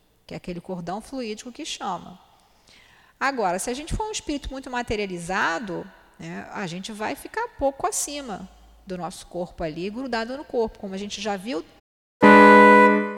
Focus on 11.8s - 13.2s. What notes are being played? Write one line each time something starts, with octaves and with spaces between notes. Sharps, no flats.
G#3 D4 B4